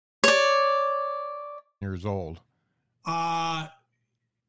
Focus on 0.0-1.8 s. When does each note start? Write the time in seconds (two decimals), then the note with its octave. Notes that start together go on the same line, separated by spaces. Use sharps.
0.24 C#5 D5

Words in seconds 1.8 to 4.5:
years old uh